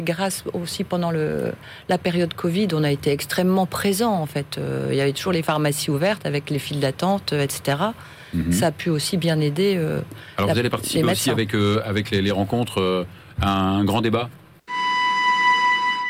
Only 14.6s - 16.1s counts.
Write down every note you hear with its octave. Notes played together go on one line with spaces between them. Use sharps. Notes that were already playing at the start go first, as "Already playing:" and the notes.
B5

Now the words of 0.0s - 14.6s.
grâce aussi pendant le, la période Covid, on a été extrêmement présent en fait. Il y avait toujours les pharmacies ouvertes avec les files d'attente, etc. mhm. Ça a pu aussi bien aider. euh, Alors la- vous allez participer aussi avec, euh, avec les, les rencontres un grand débat.